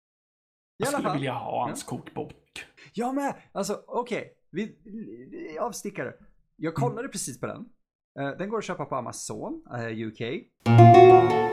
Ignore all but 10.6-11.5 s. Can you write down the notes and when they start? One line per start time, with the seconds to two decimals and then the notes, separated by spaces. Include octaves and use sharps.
10.66 A#2
10.78 F4
10.94 F#4
11.10 D#2
11.30 A4